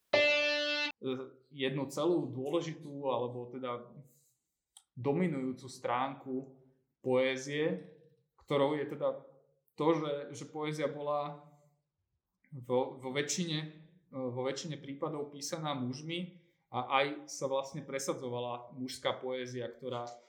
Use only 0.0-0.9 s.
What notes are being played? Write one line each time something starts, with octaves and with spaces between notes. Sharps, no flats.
D4 D5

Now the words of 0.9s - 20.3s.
jednu celú dôležitú alebo teda dominujúcu stránku poézie, ktorou je teda to, že, že poézia bola vo, vo, väčšine, vo väčšine prípadov písaná mužmi a aj sa vlastne presadzovala mužská poézia, ktorá